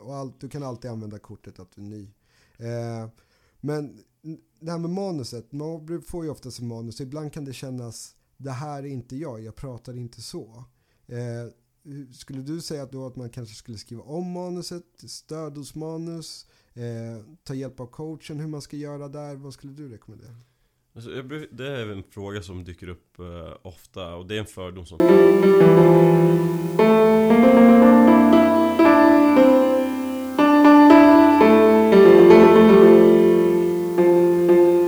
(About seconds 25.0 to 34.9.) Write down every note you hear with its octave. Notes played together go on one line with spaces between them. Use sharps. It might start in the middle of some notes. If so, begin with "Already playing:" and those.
Already playing: F3 E4
G3
G3
E3
F3
A3
A#3
C4
A#3
C4
D4
E4
E4
E4
D4
C4
D4
D4
E4
A3
G3
F3
F3
A3
A3
A3
G3
F3
F3
F3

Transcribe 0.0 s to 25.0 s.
Och allt, du kan alltid använda kortet att du är ny. Eh, men det här med manuset, man får ju ofta sin manus. Ibland kan det kännas, det här är inte jag, jag pratar inte så. Eh, skulle du säga då att man kanske skulle skriva om manuset, stöd eh, ta hjälp av coachen hur man ska göra där? Vad skulle du rekommendera? Alltså, det är en fråga som dyker upp eh, ofta och det är en fördom som